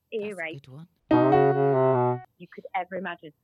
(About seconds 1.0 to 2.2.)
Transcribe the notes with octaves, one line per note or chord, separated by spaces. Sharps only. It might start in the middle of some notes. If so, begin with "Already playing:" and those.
B2 D#4
C3
C#3 F#4
C#3
C3
B2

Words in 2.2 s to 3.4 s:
you could ever imagine.